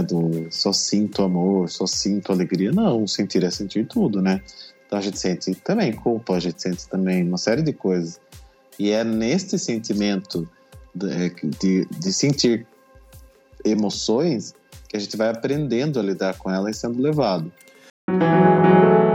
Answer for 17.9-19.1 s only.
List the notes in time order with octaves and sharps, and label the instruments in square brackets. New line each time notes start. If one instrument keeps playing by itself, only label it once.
[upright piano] F#3
E3
F#3
G#3
E3
F#3
G#3
A3